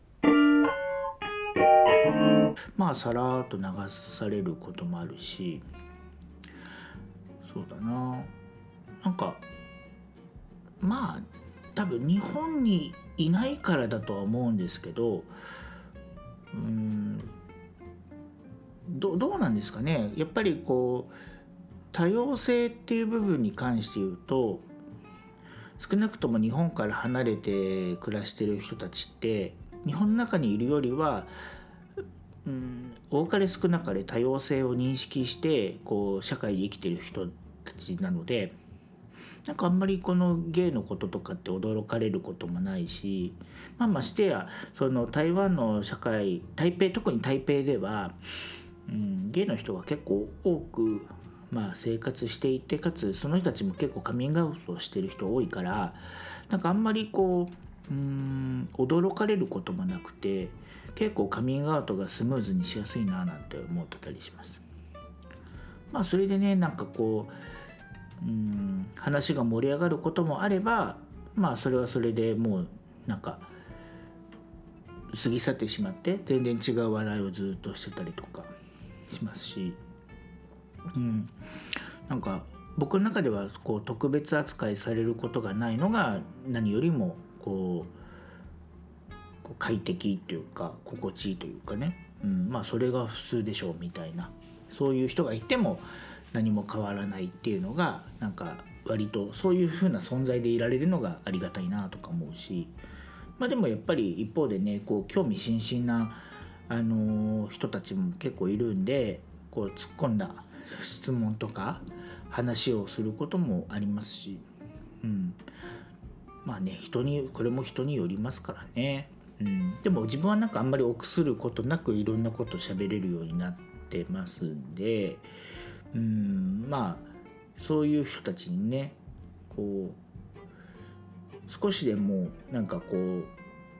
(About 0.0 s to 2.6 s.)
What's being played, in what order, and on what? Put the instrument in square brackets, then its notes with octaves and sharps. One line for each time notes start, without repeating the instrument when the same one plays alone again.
[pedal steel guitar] D4 A#4 E5 D6
C#5 A5 C6 F#6
G#4
F#4 A#4 D#5 G5
G#4 A4 D#5 A#5 B5
D3 D#3 A3 C4 D#4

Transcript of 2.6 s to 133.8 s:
まあさらっと流されることもあるし。そうだな。なんかまあ多分日本にいないからだとは思うんですけどうんどどうなんですかね？やっぱりこう多様性っていう部分に関して言うと少なくとも日本から離れて暮らしてる人たちって日本の中にいるよりは、うん、多かれ少なかれ多様性を認識してこう社会で生きてる人たちなのでなんかあんまりこの芸のこととかって驚かれることもないし、まあ、ましてやその台湾の社会台北特に台北では、うん、芸の人が結構多くまあ、生活していてかつその人たちも結構カミングアウトしてる人多いからなんかあんまりこううん驚かれることもなくて結構カミングアウトがスムーズにしやすいななんて思ってたりします。まあそれでねなんかこううん話が盛り上がることもあればまあそれはそれでもうなんか過ぎ去ってしまって全然違う話題をずっとしてたりとかしますし。うん、なんか僕の中ではこう特別扱いされることがないのが何よりもこう快適というか心地いいというかね、うん、まあそれが普通でしょうみたいな。そういう人がいても何も変わらないっていうのがなんか割とそういう風な存在でいられるのがありがたいなとか思うし。まあでもやっぱり一方でねこう興味津々な、あのー、人たちも結構いるんでこう突っ込んだ質問とか話をすることもありますし、うん、まあね人にこれも人によりますからね、うん、でも自分はなんかあんまり臆することなくいろんなこと喋れるようになってますんで、うん、まあそういう人たちにねこう少しでもなんかこう